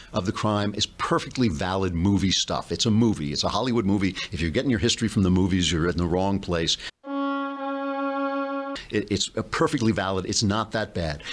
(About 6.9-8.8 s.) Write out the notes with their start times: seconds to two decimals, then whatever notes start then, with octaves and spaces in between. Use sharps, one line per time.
7.06 C#4
7.60 C#4